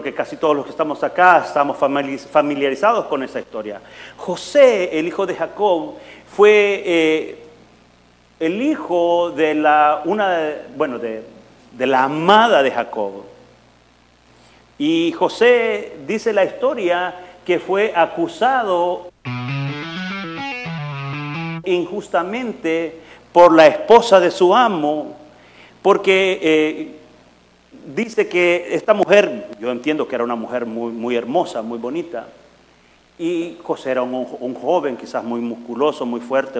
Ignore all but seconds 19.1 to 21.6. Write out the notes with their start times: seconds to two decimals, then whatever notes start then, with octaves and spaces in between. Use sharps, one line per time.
19.26 B2
19.48 C#3
19.68 D3
19.82 E3
19.96 F#3
20.10 G3
20.23 E3
20.37 C#4
20.52 B3
20.65 E3
20.78 D3
20.92 C#3
21.13 D3
21.34 E3